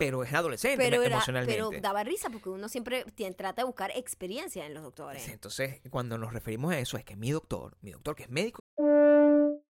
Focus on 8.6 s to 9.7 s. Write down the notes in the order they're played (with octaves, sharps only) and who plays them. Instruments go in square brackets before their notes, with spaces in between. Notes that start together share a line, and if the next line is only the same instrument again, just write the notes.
[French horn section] D4 D5